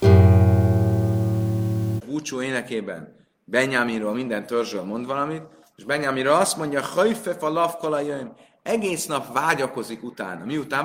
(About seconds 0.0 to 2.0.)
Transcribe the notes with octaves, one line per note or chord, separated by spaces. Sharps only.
F#2 A2 G4